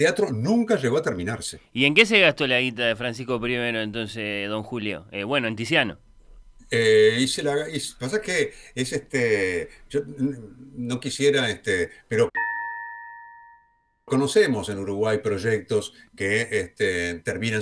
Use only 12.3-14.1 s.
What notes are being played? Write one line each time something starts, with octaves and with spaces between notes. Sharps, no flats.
A#5 A6 A#6